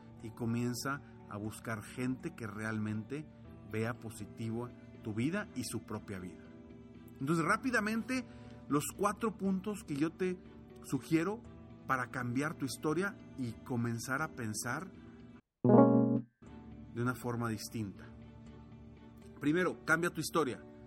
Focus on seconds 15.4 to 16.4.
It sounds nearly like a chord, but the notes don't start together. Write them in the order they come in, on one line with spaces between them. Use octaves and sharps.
B2 G#3 A#3 C#4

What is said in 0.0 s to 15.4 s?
y comienza a buscar gente que realmente vea positivo tu vida y su propia vida. Entonces rápidamente los cuatro puntos que yo te sugiero para cambiar tu historia y comenzar a pensar